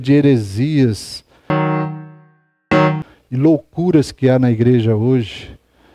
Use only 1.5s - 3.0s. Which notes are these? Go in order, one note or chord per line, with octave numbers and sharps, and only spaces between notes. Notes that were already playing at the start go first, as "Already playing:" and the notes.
Already playing: D#3 F#3
D#3 F#3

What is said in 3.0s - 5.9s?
e loucuras que há na igreja hoje,